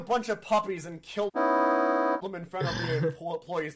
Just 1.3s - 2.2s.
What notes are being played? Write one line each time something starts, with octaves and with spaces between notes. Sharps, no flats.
B3 C#4 D#4 E4